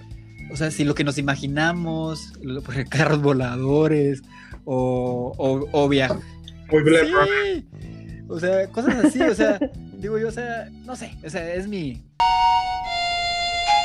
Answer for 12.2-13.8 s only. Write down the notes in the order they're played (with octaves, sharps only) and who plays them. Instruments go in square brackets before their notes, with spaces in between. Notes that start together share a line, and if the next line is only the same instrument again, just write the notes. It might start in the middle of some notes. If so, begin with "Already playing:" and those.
Already playing: [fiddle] F#5 [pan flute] A#5
[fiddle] F5
[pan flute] G#5